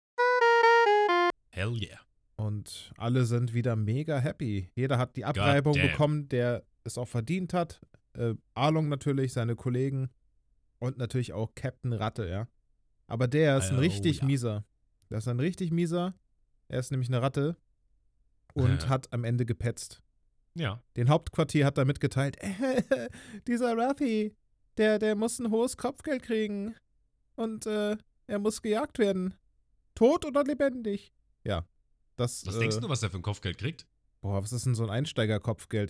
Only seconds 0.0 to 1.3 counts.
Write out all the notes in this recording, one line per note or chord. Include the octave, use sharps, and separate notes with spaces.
B4
A#4
A#4
G#4
F4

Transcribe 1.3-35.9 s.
Hell yeah. Und alle sind wieder mega happy. Jeder hat die Abreibung bekommen, der es auch verdient hat. Äh, Arlong natürlich, seine Kollegen und natürlich auch Captain Ratte, ja. Aber der ist ein Oh, richtig ja. mieser. Der ist ein richtig mieser. Er ist nämlich eine Ratte und Äh. hat am Ende gepetzt. Ja. Den Hauptquartier hat er mitgeteilt, dieser Ruffy, der, der muss ein hohes Kopfgeld kriegen. Und äh, er muss gejagt werden. Tot oder lebendig? Ja. Das, Was äh, denkst du, was er für ein Kopfgeld kriegt? Boah, was ist denn so ein Einsteigerkopfgeld?